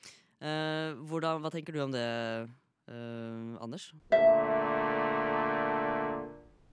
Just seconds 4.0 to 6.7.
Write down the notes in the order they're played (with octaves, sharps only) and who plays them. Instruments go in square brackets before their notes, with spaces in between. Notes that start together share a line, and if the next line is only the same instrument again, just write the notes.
[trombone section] A#2 D3 A3 [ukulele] E5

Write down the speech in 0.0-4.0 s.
Eh, hvordan, hva tenker du om det, eh, Anders?